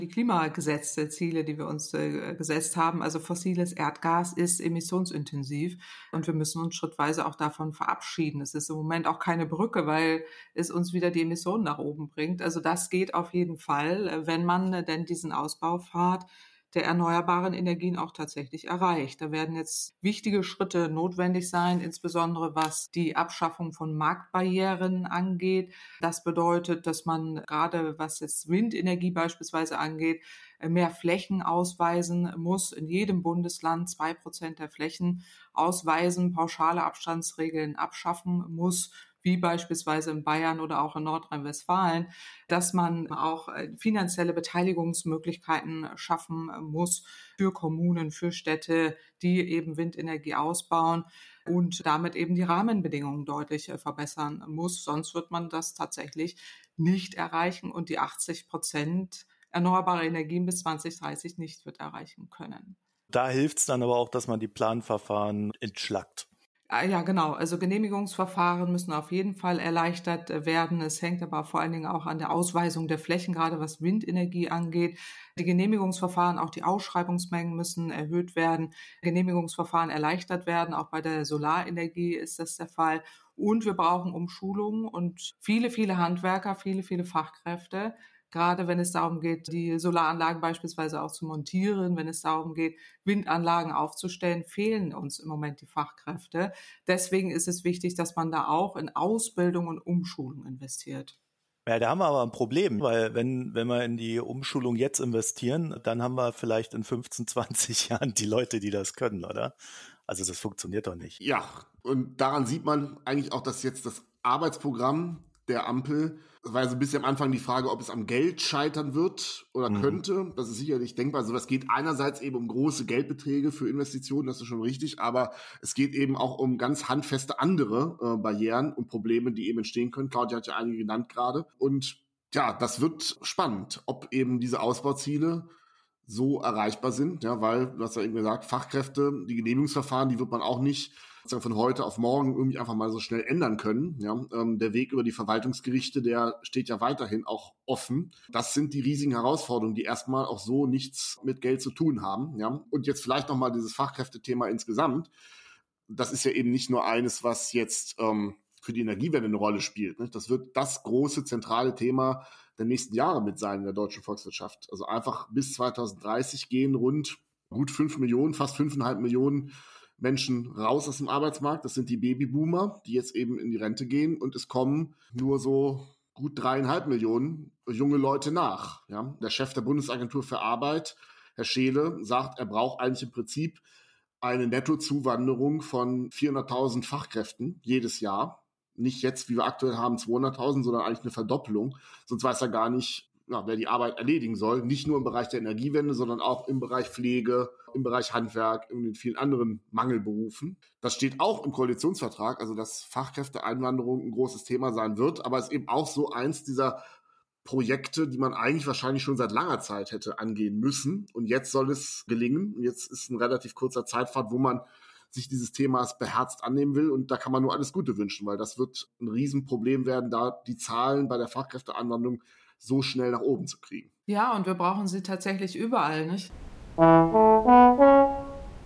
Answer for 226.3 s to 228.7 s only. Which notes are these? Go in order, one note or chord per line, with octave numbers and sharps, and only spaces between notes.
E3
A3
B3
C#4